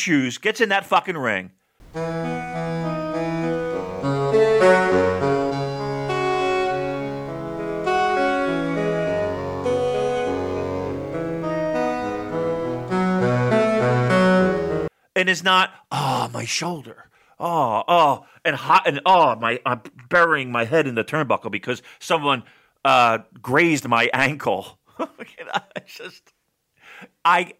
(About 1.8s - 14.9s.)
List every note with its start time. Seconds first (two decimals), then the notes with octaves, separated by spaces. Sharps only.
1.95 E3
2.24 B3
2.54 E3
2.84 D#4
3.13 E3
3.43 B3
3.72 F#2
4.02 C#3
4.32 A3
4.61 F#3
4.91 F#2
5.21 C#3
5.50 C#3
5.79 G#3
6.09 F#4
6.39 C#4
6.68 C#3
6.98 G#3
7.28 E3
7.58 G#3
7.87 F#4
8.17 C#4
8.46 E3
8.77 G#3
9.06 F#2
9.35 C#3
9.65 B3
9.95 G#3
10.24 F#2
10.53 C#3
10.84 G#2
11.14 E3
11.43 D#4
11.73 B3
12.02 G#2
12.31 E3
12.61 B2
12.90 F#3
13.21 B2
13.50 A3
13.80 B2
14.10 F#3
14.39 E2
14.69 D#3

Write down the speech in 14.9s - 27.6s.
and is not oh my shoulder. Oh, oh, and hot, and oh, my! I'm burying my head in the turnbuckle because someone uh, grazed my ankle. I just, I,